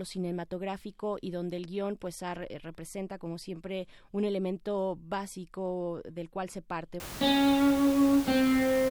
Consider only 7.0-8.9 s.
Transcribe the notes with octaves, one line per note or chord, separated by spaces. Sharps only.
C#4
C4